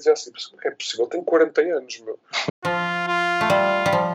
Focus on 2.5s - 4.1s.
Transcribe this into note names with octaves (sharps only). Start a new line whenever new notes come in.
F3 F4
F4
A3
G3 F4
G3
F3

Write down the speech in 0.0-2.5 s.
dizia assim, é possível, eu tenho 40 anos, meu.